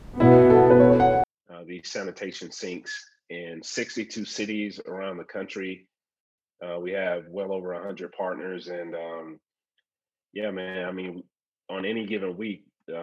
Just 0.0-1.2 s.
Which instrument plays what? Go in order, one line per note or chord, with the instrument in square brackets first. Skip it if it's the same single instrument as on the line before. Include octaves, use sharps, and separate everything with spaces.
[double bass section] B2 B3 [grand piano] E4
[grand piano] A4
B4
C#5
C#5
F#5